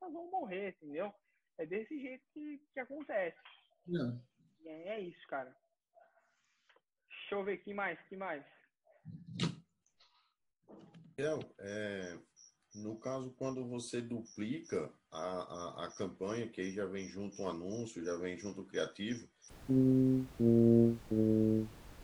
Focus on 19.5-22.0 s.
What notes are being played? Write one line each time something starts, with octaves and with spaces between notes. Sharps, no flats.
C3
A#2
A2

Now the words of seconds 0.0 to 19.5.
elas vão morrer, entendeu? É desse jeito que, que acontece. Não. É, é isso, cara. Deixa eu ver, que mais, que mais? É, no caso, quando você duplica a, a, a, campanha, que aí já vem junto um anúncio, já vem junto o criativo,